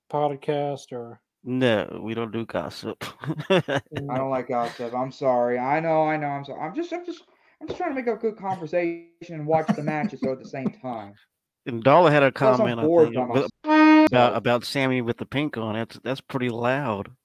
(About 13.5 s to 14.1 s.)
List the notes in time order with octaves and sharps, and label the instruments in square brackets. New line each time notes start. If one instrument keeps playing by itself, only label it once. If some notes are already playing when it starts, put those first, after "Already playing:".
[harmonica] D#4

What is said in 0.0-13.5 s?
podcast or. No, we don't do gossip. I don't like gossip. I'm sorry. I know. I know. I'm sorry. I'm just. I'm just. I'm just trying to make a good conversation and watch the matches though at the same time. and Dollar had a comment think, by ab- myself.